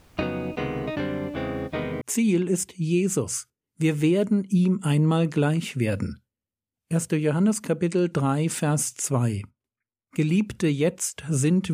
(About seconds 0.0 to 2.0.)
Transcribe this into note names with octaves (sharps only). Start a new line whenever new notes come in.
F2 C#3 F#3 B3 D#4
C#2 C3 D#3 G#3 B3
D#4
F#2 D3 G3 C4 D4
E2 C#3 E3 G#3 C4
E2 C3 D#3 G#3 B3 D#4